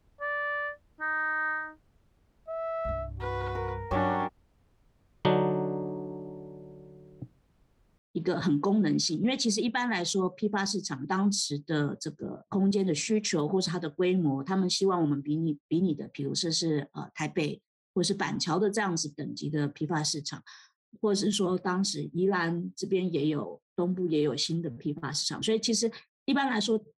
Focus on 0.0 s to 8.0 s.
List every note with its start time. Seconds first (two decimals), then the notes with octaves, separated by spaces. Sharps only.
0.21 D5
1.01 D#4
2.48 E5
2.85 C2 G2
3.20 F#4 B4
3.55 A#4
3.91 G2 F#3 C#4 D4 G4 C#5 F#5
5.25 D3 F#3 D4 D#4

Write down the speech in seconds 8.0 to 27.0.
一个很功能性，因为其实一般来说，批发市场当时的这个空间的需求，或是它的规模，他们希望我们比你比你的，比如说是呃台北或是板桥的这样子等级的批发市场，或者是说当时宜兰这边也有，东部也有新的批发市场，所以其实一般来说，